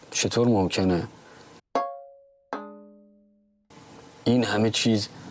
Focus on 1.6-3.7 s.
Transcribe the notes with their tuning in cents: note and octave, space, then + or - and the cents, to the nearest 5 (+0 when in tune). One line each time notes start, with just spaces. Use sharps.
C#5 +0 F5 +0
G#3 +0 D4 +0